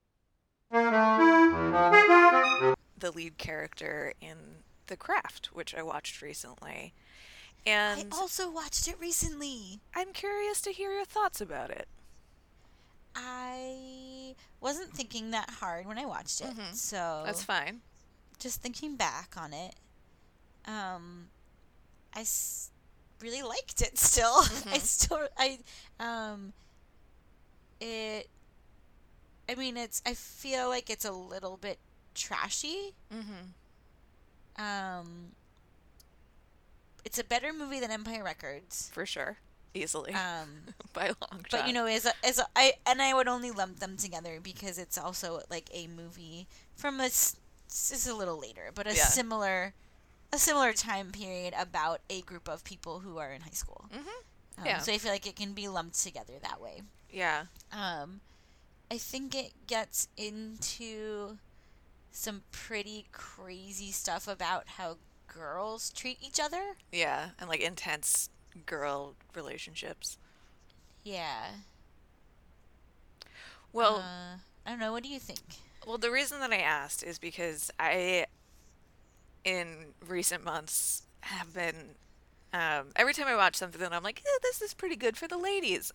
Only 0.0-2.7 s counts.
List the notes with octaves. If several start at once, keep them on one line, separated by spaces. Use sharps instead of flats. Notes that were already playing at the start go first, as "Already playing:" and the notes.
A#3
A3
E4
E2
F3
G#4
F4
C4
D#6
C3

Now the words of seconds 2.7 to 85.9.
the lead character in The Craft, which I watched recently. And I also watched it recently. I'm curious to hear your thoughts about it. I wasn't thinking that hard when I watched it, Mhm. so That's fine. just thinking back on it, um, I s- really liked it. Still, I Mhm. still I um, it. I mean, it's. I feel like it's a little bit trashy. Mm-hmm. Um, it's a better movie than Empire Records. For sure. Easily. Um, by a long shot. but you know, as a, as a, I and I would only lump them together because it's also like a movie from a s- this is a little later, but a Yeah. similar a similar time period about a group of people who are in high school. Mhm. Um, Yeah. So I feel like it can be lumped together that way. Yeah. Um, I think it gets into some pretty crazy stuff about how girls treat each other. Yeah. And like intense girl relationships. Yeah. Well, uh, I don't know. What do you think? Well, the reason that I asked is because I, in recent months, have been. Um, every time I watch something, I'm like, eh, this is pretty good for the ladies.